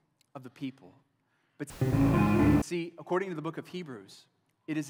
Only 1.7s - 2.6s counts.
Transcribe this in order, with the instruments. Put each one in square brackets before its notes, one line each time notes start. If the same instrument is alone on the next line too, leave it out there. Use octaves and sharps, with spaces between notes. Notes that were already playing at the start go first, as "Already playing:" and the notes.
[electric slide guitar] C3
[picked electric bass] A1 [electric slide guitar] C#3
[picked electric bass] G#2 [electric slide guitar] F4 G#5
[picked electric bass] D#2 A2 D4 [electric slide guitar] A3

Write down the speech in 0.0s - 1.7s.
of the people. But